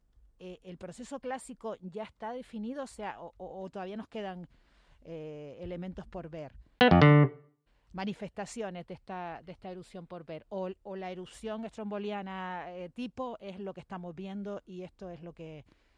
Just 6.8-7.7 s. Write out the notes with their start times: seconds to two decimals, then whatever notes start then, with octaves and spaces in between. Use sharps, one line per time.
6.81 B3
6.91 F2
7.02 D3